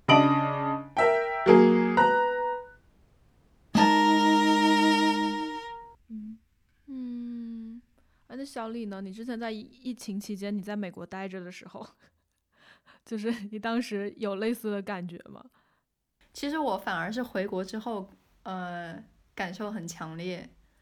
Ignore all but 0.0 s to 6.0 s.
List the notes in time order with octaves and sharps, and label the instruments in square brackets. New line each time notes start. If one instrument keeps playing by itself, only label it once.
[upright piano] C#3 D4 D#5 D#6 D7 F#7
A#4 E5 G5
F#3 A#3 G#4
B3 A#5 F#6
[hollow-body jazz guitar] G#3 A5 [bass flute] D#4 [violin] A#4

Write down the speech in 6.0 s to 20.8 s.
嗯嗯，哎，那小李呢？你之前在疫情期间你在美国待着的时候，就是你当时有类似的感觉吗？其实我反而是回国之后，呃，感受很强烈，